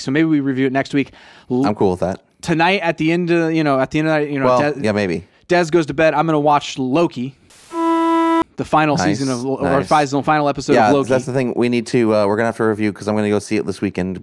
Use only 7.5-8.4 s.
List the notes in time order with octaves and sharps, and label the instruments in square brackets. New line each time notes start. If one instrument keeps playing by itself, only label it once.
[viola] E4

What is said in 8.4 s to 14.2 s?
the final season of or nice. final final episode Yeah, of Loki that's the thing. We need to. Uh, we're gonna have to review because I'm gonna go see it this weekend.